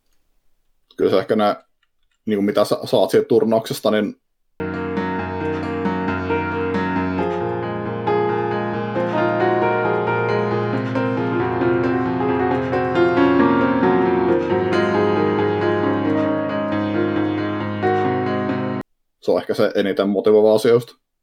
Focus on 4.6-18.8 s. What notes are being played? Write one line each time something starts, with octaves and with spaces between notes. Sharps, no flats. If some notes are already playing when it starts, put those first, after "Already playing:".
Already playing: F#2 D#3 F#3 A#3
A#3
F#3
F#2
D#3
A#3
F#3
F#2
D#3 A#4
A#3
F#3
F#2
F3 G#4
A#2
G#3
A#2
F3 G#4
A#2
G#3
A#2
F3 C4
D#4
A#2 F4
G#3 F#4
A#2 A#4
F3 G#4
A#2 A#4
G#3 G#4
A#2 G#4
C3
C4 A#4
F3 G#4
F4
F2 F#4
C3 F4
C4
F#4
F3
G#4
F2
F#4
C3 G#4
C4 F#4
F3 F4
F2 C#4
C3 A#3
C4
F3 F#3
F2
D#3 F3
G#2 F#3
G#3 F4
G#2 G#4
D#3 G#4
G#2 G#4
G#3 F4
G#2 C#4
D#3 C#4
D#4
G#2 C#4
G#3 D#4
G#2
D#3 F4
G#2
G#3
G#2
D#3 F#4
C3
G#3
C3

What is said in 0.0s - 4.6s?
Kyllä se ehkä nämä, niin kuin mitä saat siitä turnauksesta, niin